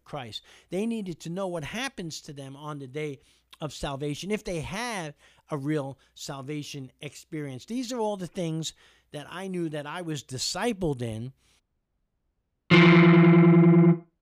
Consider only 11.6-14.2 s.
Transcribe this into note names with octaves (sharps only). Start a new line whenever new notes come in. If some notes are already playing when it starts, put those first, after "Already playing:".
E3 F3